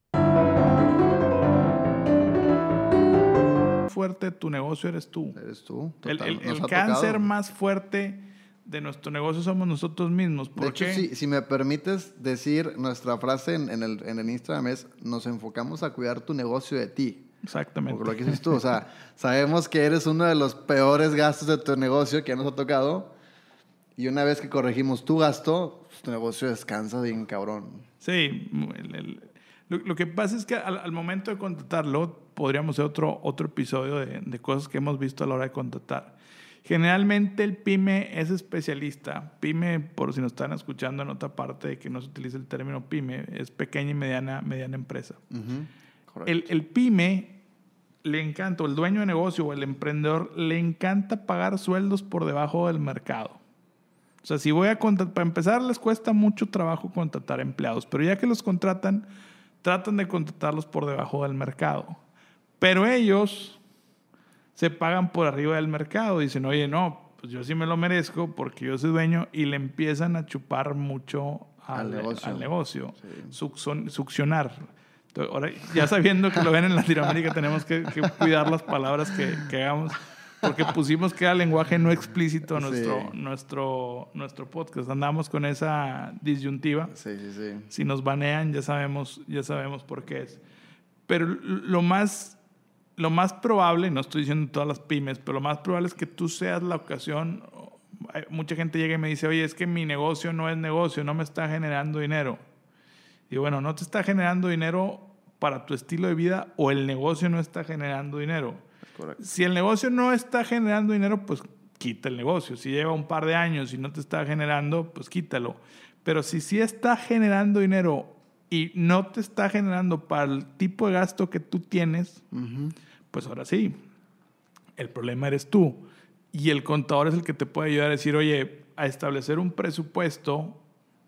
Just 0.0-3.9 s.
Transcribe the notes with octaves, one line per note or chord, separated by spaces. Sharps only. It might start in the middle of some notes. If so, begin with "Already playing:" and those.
G1 E4
F#2 B4
E4
G1 C4
C4
D3 E4
E4
G1 F#4
C5
F#2 C5
B4
G1 D4
C4
E3
A1
G2 D4
D4
A1
F#4
D4
E3 E4
A1
G2 F#4
A1 G4
D3 C5
G1 C5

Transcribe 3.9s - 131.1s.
fuerte de tu negocio eres tú. Eres tú. El, el cáncer más fuerte de nuestro negocio somos nosotros mismos. ¿Por de hecho, si, si, me permites decir, nuestra frase en, en, el, en el Instagram es, nos enfocamos a cuidar tu negocio de ti. Exactamente. Porque lo que dices tú, o sea, sabemos que eres uno de los peores gastos de tu negocio que nos ha tocado. Y una vez que corregimos tu gasto, pues, tu negocio descansa bien cabrón. Sí, lo, que pasa es que al, momento de contratarlo, podríamos hacer otro, otro episodio de, de cosas que hemos visto a la hora de contratar. Generalmente el pyme es especialista. Pyme, por si nos están escuchando en otra parte de que no se utiliza el término pyme, es pequeña y mediana, mediana empresa. el, el, pyme le encanta, o el dueño de negocio o el emprendedor le encanta pagar sueldos por debajo del mercado. O sea, si voy a contratar, para empezar les cuesta mucho trabajo contratar empleados, pero ya que los contratan, tratan de contratarlos por debajo del mercado. Pero ellos se pagan por arriba del mercado. Dicen, oye, no, pues yo sí me lo merezco porque yo soy dueño y le empiezan a chupar mucho al, negocio, succionar. ahora, ya sabiendo que lo ven en Latinoamérica, tenemos que, cuidar las palabras que, que, hagamos porque pusimos que era lenguaje no explícito nuestro, nuestro, nuestro podcast. Andamos con esa disyuntiva. Sí, sí, sí. Si nos banean, ya sabemos, ya sabemos por qué es. Pero lo más lo más probable, no estoy diciendo todas las pymes, pero lo más probable es que tú seas la ocasión. Mucha gente llega y me dice, oye, es que mi negocio no es negocio, no me está generando dinero. Y bueno, no te está generando dinero para tu estilo de vida o el negocio no está generando dinero. Si el negocio no está generando dinero, pues quita el negocio. Si lleva un par de años y no te está generando, pues quítalo. Pero si sí está generando dinero y no te está generando para el tipo de gasto que tú tienes, pues ahora sí, el problema eres tú. Y el contador es el que te puede ayudar a decir, oye, a establecer un presupuesto,